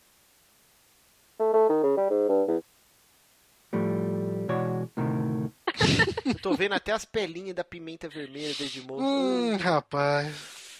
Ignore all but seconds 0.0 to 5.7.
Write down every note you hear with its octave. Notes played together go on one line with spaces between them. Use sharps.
A3
A3
D#3
C#3
G3
G#2
G2
E2
A2 F3 G3 A3
B2 E3 G#3 F#4 C#5 D5
D2 A2 C3 D#3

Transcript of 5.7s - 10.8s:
eu tô vendo até as pelinhas da pimenta vermelha desde moço. Hum, rapaz.